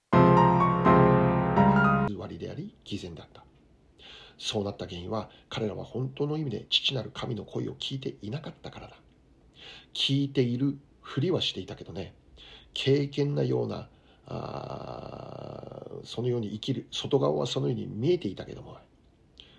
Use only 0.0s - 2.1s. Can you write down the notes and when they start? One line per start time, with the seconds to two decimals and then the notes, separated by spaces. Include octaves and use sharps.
0.13 C#2 C3 F3 C4 C6
0.37 A#5
0.60 C#6
0.85 C#2 C3 F3 C4 C6
1.56 C#2 C#3 G3 A#5
1.76 F6
1.84 D#6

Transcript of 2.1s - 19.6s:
りであり偽善だった。そうなった原因は彼らは本当の意味で父なる神の声を聞いていなかったからだ。聞いているふりはしていたけどね経験なようなあそのように生きる外側はそのように見えていたけども